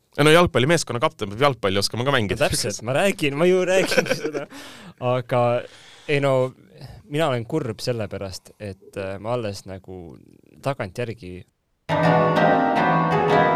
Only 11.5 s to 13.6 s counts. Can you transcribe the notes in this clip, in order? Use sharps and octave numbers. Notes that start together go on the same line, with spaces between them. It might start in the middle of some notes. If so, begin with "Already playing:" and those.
E3 D4 D#4
G#3 D4 F#4
A#3 C4 D#4 G4
E3 F#3 B3 D4 F#4 C5
F#4 G#4 A4
A#3 B3 D#4 E4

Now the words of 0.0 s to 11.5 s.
No jalgpallimeeskonna kapten peab jalgpalli oskama ka mängida. No,. täpselt, ma räägin, ma ju räägin seda, aga ei no mina olen kurb sellepärast, et äh, ma alles nagu tagantjärgi